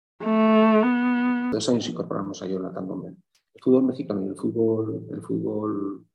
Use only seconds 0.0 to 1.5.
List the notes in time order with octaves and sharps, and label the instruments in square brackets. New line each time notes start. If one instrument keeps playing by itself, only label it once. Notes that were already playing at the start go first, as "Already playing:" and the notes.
[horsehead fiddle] A3
B3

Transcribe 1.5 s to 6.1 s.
dos años incorporamos a Jonathan Gómez. El fútbol mexicano y el fútbol, el fútbol,